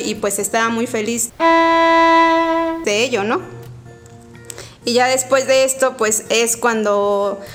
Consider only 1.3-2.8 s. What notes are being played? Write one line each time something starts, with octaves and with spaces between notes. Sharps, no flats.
E4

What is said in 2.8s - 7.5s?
de ello, ¿no? Y ya después de esto, pues es cuando